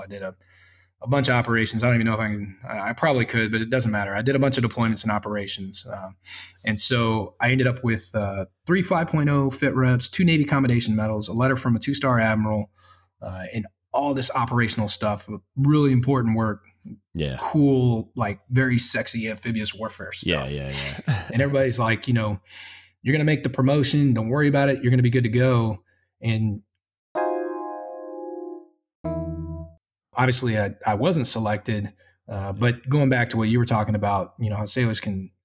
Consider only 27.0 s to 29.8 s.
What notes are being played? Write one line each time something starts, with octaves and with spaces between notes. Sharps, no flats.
D#4 F4 F#4 C5 G#5
E2 D#3 E4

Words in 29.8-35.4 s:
obviously, I, I wasn't selected uh, but going back to what you were talking about, you know, how sailors can